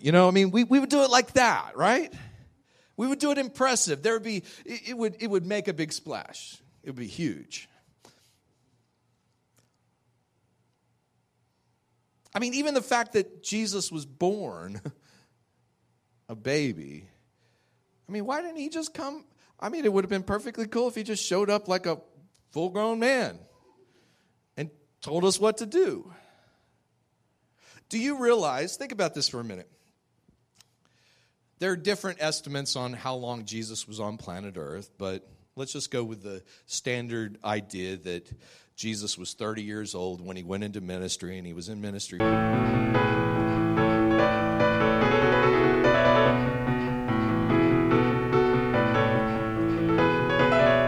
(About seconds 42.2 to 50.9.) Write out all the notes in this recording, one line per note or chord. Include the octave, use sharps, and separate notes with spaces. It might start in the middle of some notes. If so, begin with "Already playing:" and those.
Already playing: A2 E3 A4 C#5
A2
B2
B2
A2 G#4 B4
E3
A2
E3
A2 A4 C#5
E3
C#5
A2 B4 D5
E3
A2 B4 D5
A2 A4 C#5
B2 G#4 B4
A4 C#5
B2 F#4 A4
G#4 B4
B2 F#4 A4
E4 G#4
B2 F#4
F#4
B2 B4 D5
C#5 E5
B2 B4 D5
A4 C#5
B2 F#4
B2
B2
B2
A2
E3
B2 E4 G#4
B2
B2 F#4 A4
B2
B2 F#4 A4
B2
A2 B4 D5
A2 A4 C#5
A2
A2
E3
E3
A4
B2 G#4 B4
B2
C#5
B2 G#4 B4
E5
B2 D5
C#5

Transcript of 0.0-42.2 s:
You know, I mean, we, we would do it like that, right? We would do it impressive. There would be, it, it would, it would make a big splash. It would be huge. I mean, even the fact that Jesus was born a baby, I mean, why didn't he just come? I mean, it would have been perfectly cool if he just showed up like a full grown man told us what to do. Do you realize, think about this for a minute. There are different estimates on how long Jesus was on planet Earth, but let's just go with the standard idea that Jesus was 30 years old when he went into ministry, and he was in ministry